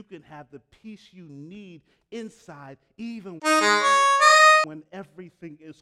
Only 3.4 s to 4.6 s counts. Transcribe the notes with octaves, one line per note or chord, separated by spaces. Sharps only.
D#4
G#3
C#5
D#5